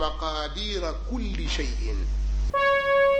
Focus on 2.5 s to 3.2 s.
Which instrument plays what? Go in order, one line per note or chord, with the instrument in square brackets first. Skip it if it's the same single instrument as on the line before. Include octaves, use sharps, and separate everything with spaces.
[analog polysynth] C#5